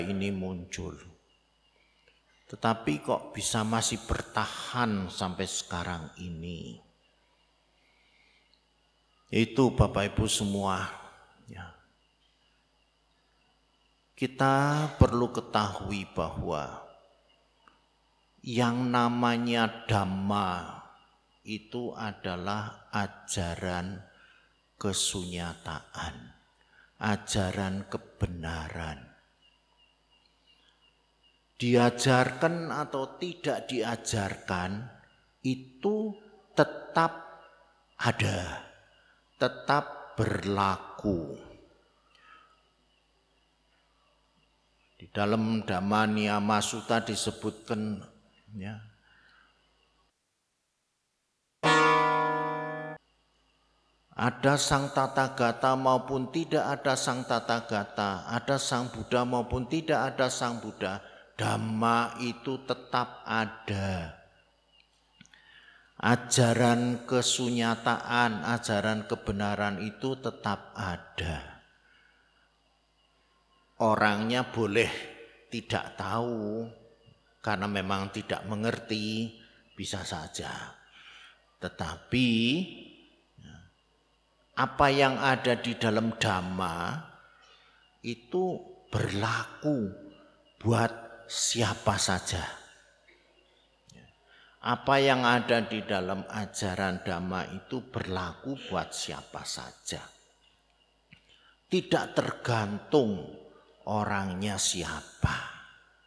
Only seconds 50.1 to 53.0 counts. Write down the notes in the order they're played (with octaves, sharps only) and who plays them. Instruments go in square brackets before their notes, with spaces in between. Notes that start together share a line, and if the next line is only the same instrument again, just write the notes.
[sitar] D#3 B3 D4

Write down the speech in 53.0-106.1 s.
ada sang tata gata maupun tidak ada sang tata gata, ada sang Buddha maupun tidak ada sang Buddha, Dhamma itu tetap ada. Ajaran kesunyataan, ajaran kebenaran itu tetap ada. Orangnya boleh tidak tahu karena memang tidak mengerti, bisa saja. Tetapi apa yang ada di dalam dhamma itu berlaku buat siapa saja. Apa yang ada di dalam ajaran dhamma itu berlaku buat siapa saja. Tidak tergantung orangnya siapa.